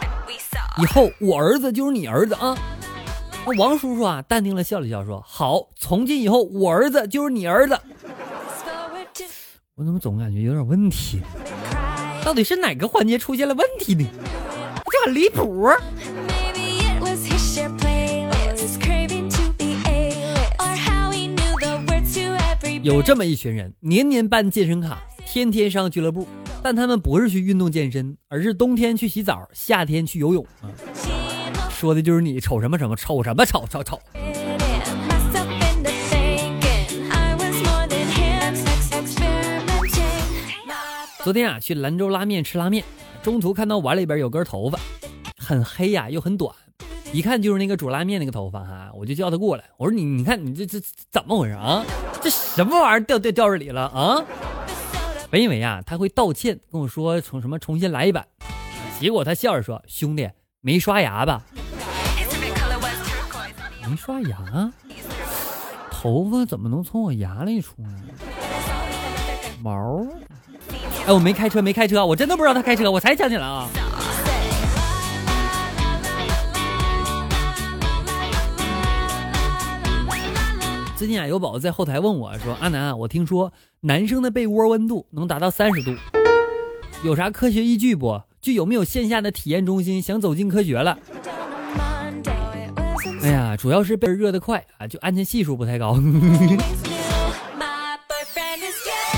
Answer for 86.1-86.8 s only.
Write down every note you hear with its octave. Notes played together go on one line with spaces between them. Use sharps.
A4
A#4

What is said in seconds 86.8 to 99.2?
有啥科学依据不？就有没有线下的体验中心？想走进科学了。”哎呀，主要是被热的快啊，就安全系数不太高。